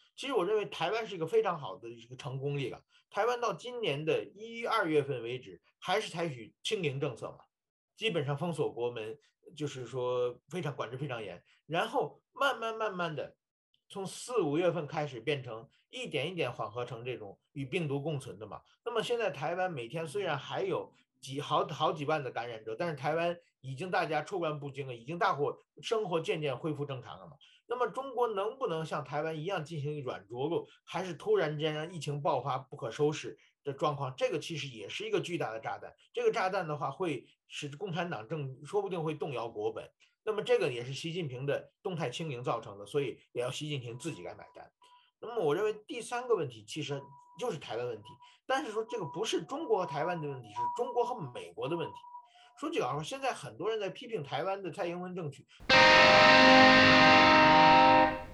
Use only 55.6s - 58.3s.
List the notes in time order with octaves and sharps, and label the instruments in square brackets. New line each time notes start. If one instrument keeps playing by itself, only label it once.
[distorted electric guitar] C4 D#4